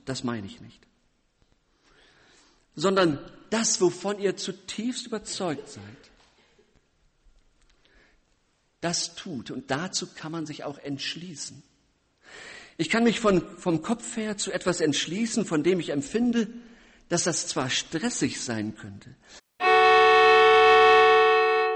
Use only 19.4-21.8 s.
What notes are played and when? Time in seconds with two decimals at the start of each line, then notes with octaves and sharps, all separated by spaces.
19.62 F#4 A4